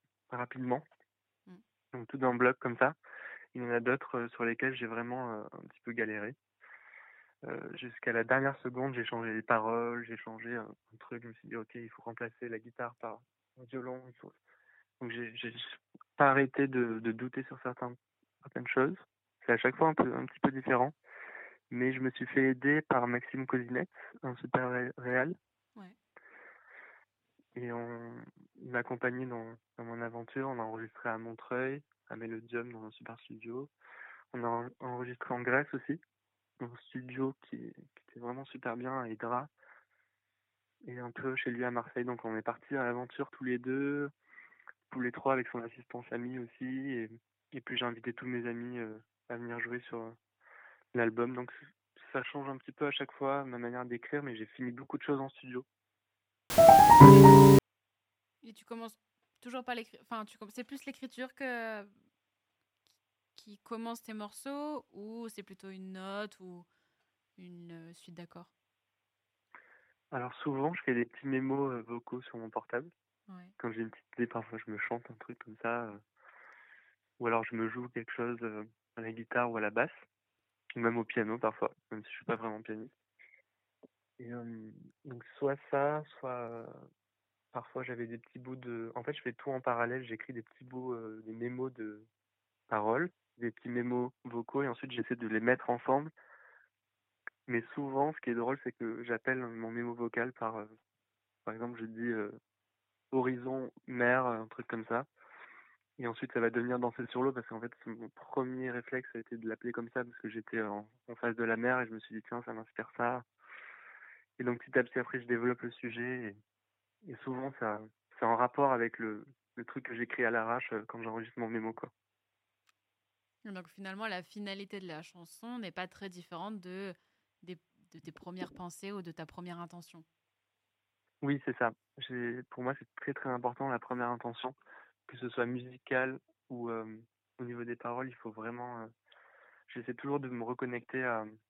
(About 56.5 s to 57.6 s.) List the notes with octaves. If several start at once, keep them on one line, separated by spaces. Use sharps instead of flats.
E5
G5
G#5
A#5
C#3 G3 B5
A#5